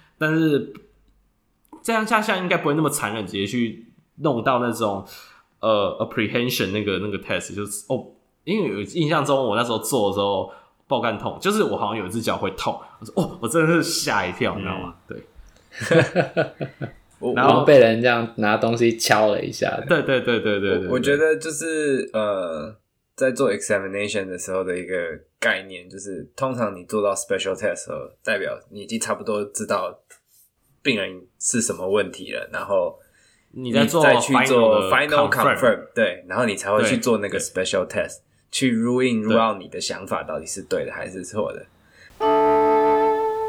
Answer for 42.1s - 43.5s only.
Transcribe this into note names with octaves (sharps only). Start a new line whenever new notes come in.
D4 A4 E5 D#6